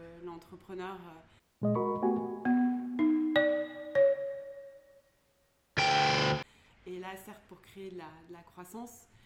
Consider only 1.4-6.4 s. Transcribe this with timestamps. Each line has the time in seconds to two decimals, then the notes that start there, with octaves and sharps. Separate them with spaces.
1.62 A#2 G#3 D#5
1.75 F#4 A#4 B5 C#6
2.02 A3 B3 F#4 G4 G#5
2.45 B3
2.99 D#4
3.36 D5
3.95 C#5
5.78 D2 G5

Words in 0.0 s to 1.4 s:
l'entrepreneur